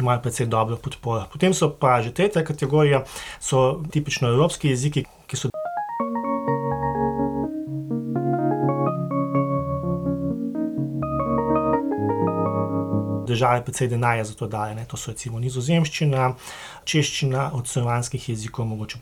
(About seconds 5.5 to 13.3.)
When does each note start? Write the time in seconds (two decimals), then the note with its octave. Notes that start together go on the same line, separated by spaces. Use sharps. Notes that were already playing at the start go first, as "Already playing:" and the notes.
5.54 D#5
5.65 F5
5.77 G#5
5.89 A#5
6.00 A#3 C#5 C#6
6.15 A#5
6.23 C#4 C#5 C#6
6.48 C#3 A#4 A#5
6.72 C#2 G#5
6.83 A#5
6.95 A#3 G#4 G#5
7.19 C#4
7.44 D#4
7.67 C#3
7.91 A#3
8.16 C#3 F4 F5
8.33 F4 F5
8.39 D#4
8.51 G#4 G#5
8.63 C#3
8.69 C#5 C#6
8.86 F3 D#5 D#6
9.11 C#4 C#5 C#6
9.35 C#3 C#5 C#6
9.58 D#2
9.83 F3
10.06 C#4
10.31 A#3
10.55 D#4
10.78 C#3
11.01 C#2 D#5 D#6
11.19 C#5 C#6
11.26 A#3
11.38 A#4 A#5
11.50 D#4
11.56 D#5 D#6
11.73 C#4 A#4 A#5
11.91 G#4 G#5
11.98 G#2
12.09 A#4 A#5
12.22 F3
12.27 D#5 D#6
12.45 G#2 C#5 C#6
12.70 C#4
12.93 G#2